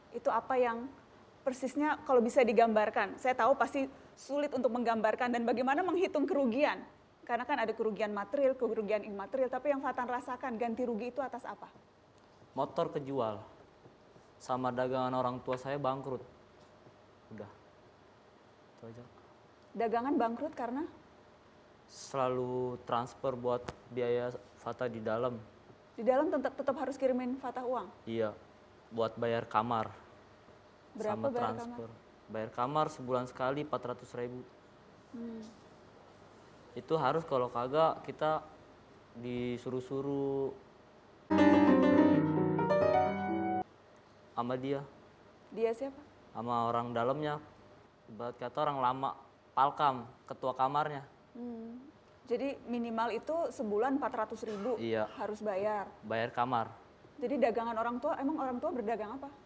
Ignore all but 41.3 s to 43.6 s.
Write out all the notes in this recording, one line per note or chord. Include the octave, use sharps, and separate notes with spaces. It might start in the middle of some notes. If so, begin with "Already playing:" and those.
Already playing: F#2 G3 D#4
D4
A2
D4
F#3 C4
D4
G2
D#4
D#3
F#3
F#3 A#4
D5
F#2 D#5
F#5
G3
A2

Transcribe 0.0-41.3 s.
itu apa yang persisnya kalau bisa digambarkan? Saya tahu pasti sulit untuk menggambarkan dan bagaimana menghitung kerugian. Karena kan ada kerugian material, kerugian imaterial, tapi yang Fatan rasakan ganti rugi itu atas apa? motor kejual sama dagangan orang tua saya bangkrut udah itu aja Dagangan bangkrut karena selalu transfer buat biaya Fata di dalam. Di dalam tetap tetap harus kirimin Fatah uang. iya buat bayar kamar. Berapa sama bayar transfer. Bayar kamar sebulan sekali 400 ribu. Itu harus kalau kagak kita disuruh-suruh